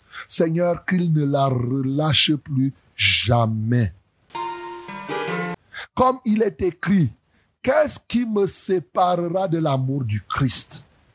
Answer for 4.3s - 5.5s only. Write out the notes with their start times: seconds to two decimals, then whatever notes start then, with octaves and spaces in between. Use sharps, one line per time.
4.35 F4 A#5
4.88 G3
5.08 D4 G4 G#4 A#4 B4
5.27 F3 A4